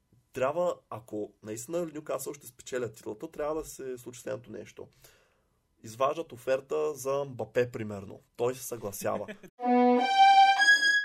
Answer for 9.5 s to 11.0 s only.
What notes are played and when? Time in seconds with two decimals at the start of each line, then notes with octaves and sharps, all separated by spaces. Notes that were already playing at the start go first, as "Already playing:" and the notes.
9.64 B3
10.02 G5
10.60 G#6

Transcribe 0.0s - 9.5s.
трябва, ако наистина Нюкасъл ще спечелят титлата, трябва да се случи следното нещо. Изваждат оферта за Мбапе, примерно. Той се съгласява.